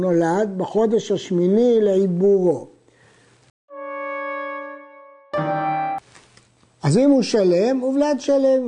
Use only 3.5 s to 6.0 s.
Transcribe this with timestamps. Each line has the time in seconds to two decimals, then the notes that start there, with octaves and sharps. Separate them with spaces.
3.70 D4 C#5
5.33 D#3 C#4 D5 E5 G5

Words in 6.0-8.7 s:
אז אם הוא שלם, הוא ולד שלם,